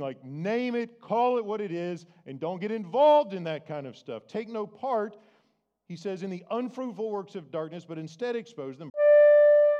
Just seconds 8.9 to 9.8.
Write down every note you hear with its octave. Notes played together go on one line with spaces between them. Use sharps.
D5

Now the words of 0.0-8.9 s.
Like name it, call it what it is, and don't get involved in that kind of stuff. Take no part he says, in the unfruitful works of darkness, but instead expose them.